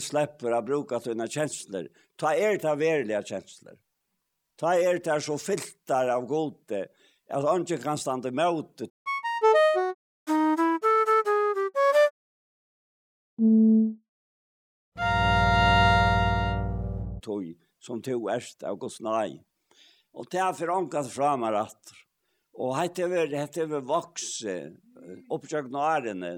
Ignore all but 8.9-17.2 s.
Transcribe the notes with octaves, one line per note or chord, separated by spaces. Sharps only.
C#6
A#5
A4
D#5
F#4
D#4
E4
A4
A4
G#4
G4
C#5
D5
A3
A#1 G2 F5 A#5